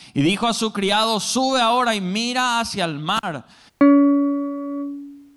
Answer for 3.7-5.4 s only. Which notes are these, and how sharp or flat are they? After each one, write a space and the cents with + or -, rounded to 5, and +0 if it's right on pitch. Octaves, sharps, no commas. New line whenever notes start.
C#4 +35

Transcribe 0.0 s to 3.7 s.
y dijo a su criado, sube ahora y mira hacia el mar.